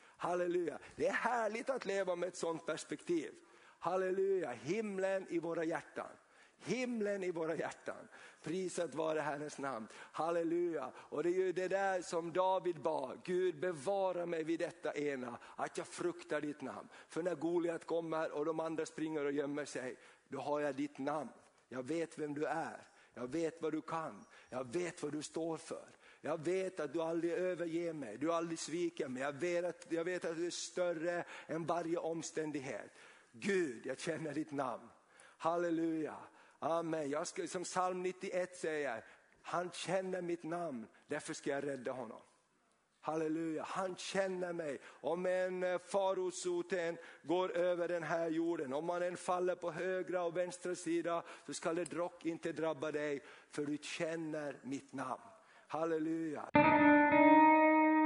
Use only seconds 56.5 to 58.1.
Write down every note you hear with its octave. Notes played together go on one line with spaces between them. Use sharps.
D4
D#4
D4
D#4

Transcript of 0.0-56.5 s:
Halleluja, det är härligt att leva med ett sånt perspektiv. Halleluja, himlen i våra hjärtan himlen i våra hjärtan. Prisat vare Herrens namn. Halleluja. Och det är ju det där som David bad, Gud bevara mig vid detta ena, att jag fruktar ditt namn. För när Goliat kommer och de andra springer och gömmer sig, då har jag ditt namn. Jag vet vem du är, jag vet vad du kan, jag vet vad du står för. Jag vet att du aldrig överger mig, du aldrig sviker mig. Jag vet, att, jag vet att du är större än varje omständighet. Gud, jag känner ditt namn. Halleluja. Amen. Jag ska, som psalm 91 säger, han känner mitt namn, därför ska jag rädda honom. Halleluja, han känner mig. Om en eh, farosoten går över den här jorden, om man än faller på högra och vänstra sida, så ska det dock inte drabba dig, för du känner mitt namn. Halleluja.